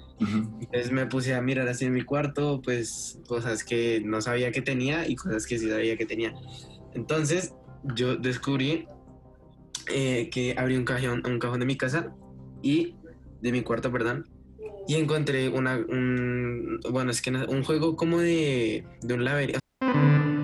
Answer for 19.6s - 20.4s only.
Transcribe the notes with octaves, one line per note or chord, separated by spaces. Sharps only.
C4
B3
D3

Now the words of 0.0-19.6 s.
Ujú. Entonces me puse a mirar así en mi cuarto, pues cosas que no sabía que tenía y cosas que sí sabía que tenía. Entonces yo descubrí eh, que abrí un cajón, un cajón de mi casa y de mi cuarto, perdón, y encontré una, un, bueno, es que un juego como de, de un laberinto, o